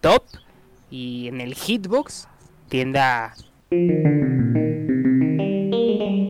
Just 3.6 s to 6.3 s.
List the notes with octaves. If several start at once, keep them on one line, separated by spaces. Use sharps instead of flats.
F3
D#3
D3
C3
A#2
D#3
C3
C3
D#3
G3
A#3
G#3
G#3
G3